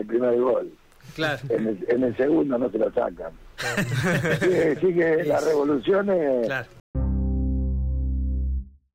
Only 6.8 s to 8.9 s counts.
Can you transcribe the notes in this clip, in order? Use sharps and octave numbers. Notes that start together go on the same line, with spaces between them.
C2 G2 C3